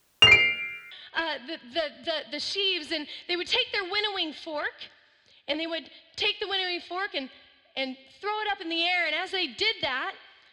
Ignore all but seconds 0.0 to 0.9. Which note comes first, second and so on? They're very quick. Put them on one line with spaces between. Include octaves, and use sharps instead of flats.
F7 C7 D7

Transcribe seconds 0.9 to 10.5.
uh, the, the, the, the sheaves. And they would take their winnowing fork and they would take the winnowing fork and, and throw it up in the air. And as they did that,